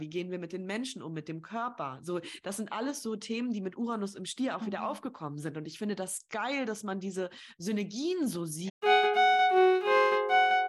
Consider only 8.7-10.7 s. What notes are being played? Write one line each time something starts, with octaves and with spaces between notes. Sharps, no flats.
G#4 F#5
F#5
F#4
G#4 C5
F#5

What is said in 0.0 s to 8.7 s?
Wie gehen wir mit den Menschen um, mit dem Körper? So, das sind alles so Themen, die mit Uranus im Stier auch mhm. wieder aufgekommen sind. Und ich finde das geil, dass man diese Synergien so sieht.